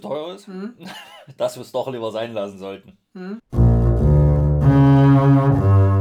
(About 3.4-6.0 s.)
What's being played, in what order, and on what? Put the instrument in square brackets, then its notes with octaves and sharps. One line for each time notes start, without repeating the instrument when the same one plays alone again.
[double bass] A#1
D2
C#3
G2